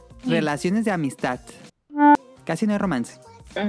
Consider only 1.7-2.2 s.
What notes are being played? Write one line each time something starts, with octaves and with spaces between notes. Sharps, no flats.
D4